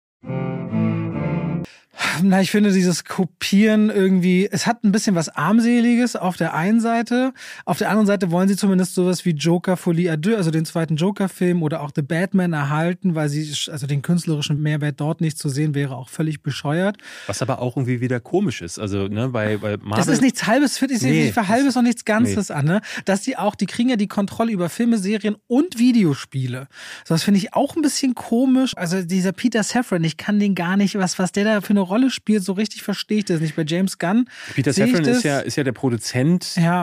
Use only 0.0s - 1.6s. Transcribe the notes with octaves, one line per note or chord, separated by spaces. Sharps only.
D2 C3 F3
A2 E3 A3
E2 D3 F3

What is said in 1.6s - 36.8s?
Na, ich finde dieses Kopieren irgendwie, es hat ein bisschen was armseliges auf der einen Seite. Auf der anderen Seite wollen sie zumindest sowas wie Joker Folie à deux, also den zweiten Joker-Film oder auch The Batman erhalten, weil sie, also den künstlerischen Mehrwert dort nicht zu sehen, wäre auch völlig bescheuert. Was aber auch irgendwie wieder komisch ist. Also, ne, bei, bei Marvel. Das ist nichts halbes, für, ich nee, für halbes und nichts Ganzes nee. an, ne? Dass die auch, die kriegen ja die Kontrolle über Filme, Serien und Videospiele. So, das finde ich auch ein bisschen komisch. Also dieser Peter Safran, ich kann den gar nicht, was, was der da für eine Rolle spielt, so richtig verstehe ich das nicht. Bei James Gunn. Peter Safran ist ja, ist ja der Produzent, ja.